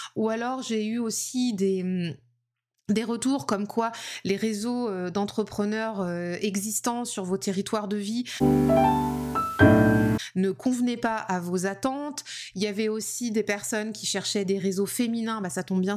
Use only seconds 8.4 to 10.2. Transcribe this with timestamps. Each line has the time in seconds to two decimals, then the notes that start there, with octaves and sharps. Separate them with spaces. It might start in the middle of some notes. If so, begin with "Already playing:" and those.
Already playing: D2 D3 G3 B3 G5
8.69 E5
8.76 G5
8.84 A5
9.35 E6
9.59 B1 A2 A3 D4 G6